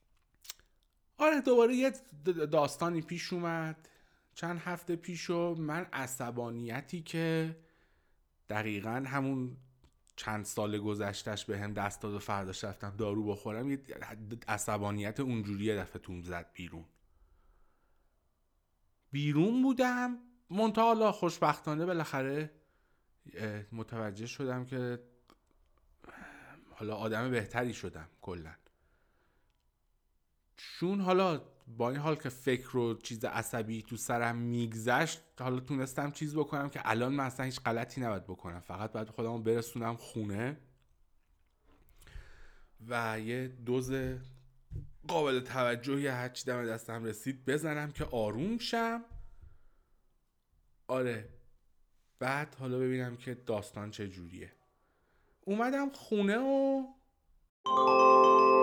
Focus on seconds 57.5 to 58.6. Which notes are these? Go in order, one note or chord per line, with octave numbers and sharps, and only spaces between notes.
F3 A3 C4 G4 C6
D6
A5
C6
A5
C6
A5